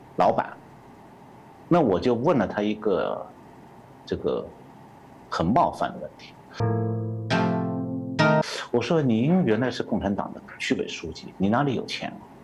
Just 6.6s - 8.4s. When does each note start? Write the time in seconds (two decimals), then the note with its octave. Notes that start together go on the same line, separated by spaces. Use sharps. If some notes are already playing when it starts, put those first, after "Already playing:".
Already playing: A2 F3 A#3
7.30 C3 F3 A3 C4
8.19 D#3 A3 D#4 A#4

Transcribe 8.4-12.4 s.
我说：“您原来是共产党的区委书记，你哪里有钱？